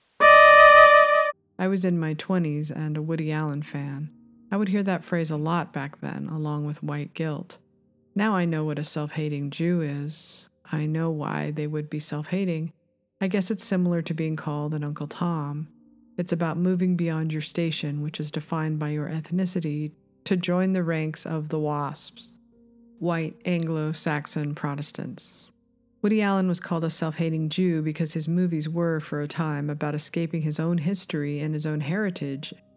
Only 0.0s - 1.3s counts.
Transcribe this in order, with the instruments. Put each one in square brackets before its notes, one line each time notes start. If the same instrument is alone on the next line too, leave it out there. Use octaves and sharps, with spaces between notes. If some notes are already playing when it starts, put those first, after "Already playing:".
[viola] D5 D#5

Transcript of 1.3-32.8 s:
I was in my 20s and a Woody Allen fan. I would hear that phrase a lot back then, along with white guilt. Now I know what a self hating Jew is. I know why they would be self hating. I guess it's similar to being called an Uncle Tom. It's about moving beyond your station, which is defined by your ethnicity, to join the ranks of the WASPs, white Anglo Saxon Protestants. Woody Allen was called a self hating Jew because his movies were, for a time, about escaping his own history and his own heritage,